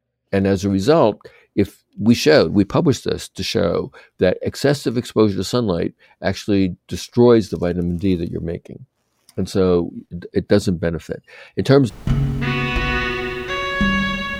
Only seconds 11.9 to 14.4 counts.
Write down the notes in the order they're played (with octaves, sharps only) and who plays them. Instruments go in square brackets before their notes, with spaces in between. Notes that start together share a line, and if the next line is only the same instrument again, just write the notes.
[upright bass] C#3 A#3
[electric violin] B3 F#4
[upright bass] F4
[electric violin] C#5
[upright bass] G3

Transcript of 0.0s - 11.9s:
and as a result, if we showed, we published this to show that excessive exposure to sunlight actually destroys the vitamin D that you're making. And so it doesn't benefit. In terms